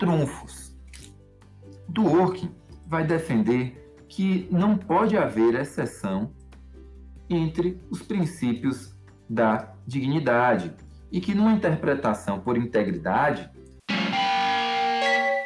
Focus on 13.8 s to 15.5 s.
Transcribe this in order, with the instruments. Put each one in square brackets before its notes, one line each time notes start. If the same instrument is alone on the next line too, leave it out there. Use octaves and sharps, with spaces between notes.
[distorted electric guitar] F3 C#4 [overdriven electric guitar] G3 A3
[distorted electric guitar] A#3 B5 [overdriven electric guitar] G5
[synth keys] C#5 B6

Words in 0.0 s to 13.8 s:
trunfos. Dworkin vai defender que não pode haver exceção entre os princípios da dignidade e que numa interpretação por integridade,